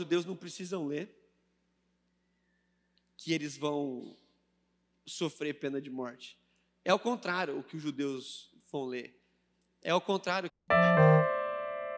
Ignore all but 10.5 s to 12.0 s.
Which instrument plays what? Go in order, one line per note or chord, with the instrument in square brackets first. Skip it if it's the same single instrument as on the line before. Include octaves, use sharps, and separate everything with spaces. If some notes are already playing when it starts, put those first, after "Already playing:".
[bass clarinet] F3 [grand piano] D5 E5
[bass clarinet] D#3 [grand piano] C5